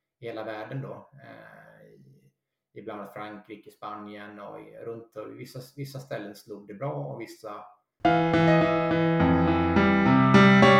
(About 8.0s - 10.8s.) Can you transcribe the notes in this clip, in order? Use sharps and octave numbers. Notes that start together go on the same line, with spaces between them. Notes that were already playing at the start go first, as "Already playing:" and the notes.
E3 F5
E3
D#5
E3
E3
F2
E3
G3
C3
G3
G3 C#5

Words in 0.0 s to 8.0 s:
hela världen då. Eh, ibland Frankrike, Spanien och runt och vissa, vissa ställen slog det bra och vissa